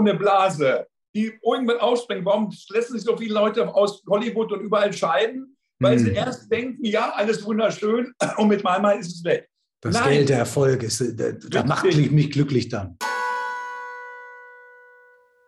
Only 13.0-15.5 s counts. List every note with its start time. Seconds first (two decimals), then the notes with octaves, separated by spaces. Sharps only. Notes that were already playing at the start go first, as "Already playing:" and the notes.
13.01 B4 C#5 A5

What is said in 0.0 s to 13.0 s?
eine Blase, die irgendwann ausspringt. Warum lassen sich so viele Leute aus Hollywood und überall scheiden? Weil hm. sie erst denken, ja, alles wunderschön und mit einmal ist es weg. Das Nein. Geld, der Erfolg, ist, äh, da macht mich glücklich dann.